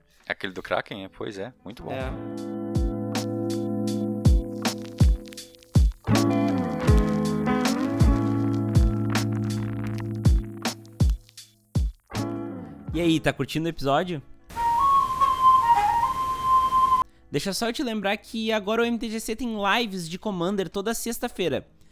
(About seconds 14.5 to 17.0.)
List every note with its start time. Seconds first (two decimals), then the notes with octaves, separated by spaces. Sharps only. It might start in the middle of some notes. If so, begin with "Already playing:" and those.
14.56 A#5
14.78 C#6
14.99 C6
15.19 C#6
15.24 C6
15.61 A#5
15.75 G#5
15.88 A#5
16.03 C6